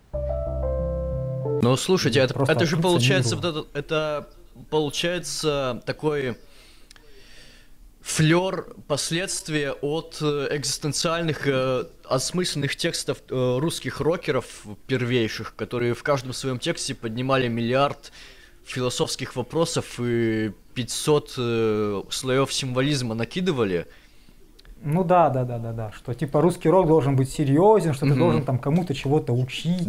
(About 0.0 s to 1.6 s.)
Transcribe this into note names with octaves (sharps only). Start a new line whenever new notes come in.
C2 D5
E5
C2 D5
C5
E3
C3
D4 A4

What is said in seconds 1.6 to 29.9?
Ну, слушайте, это, это же получается, вот это, это получается такой флер последствия от э, экзистенциальных э, осмысленных текстов э, русских рокеров первейших, которые в каждом своем тексте поднимали миллиард философских вопросов и 500 э, слоев символизма накидывали. Ну да, да, да, да, да. Что типа русский рок должен быть серьезен, что mm-hmm. ты должен там кому-то чего-то учить.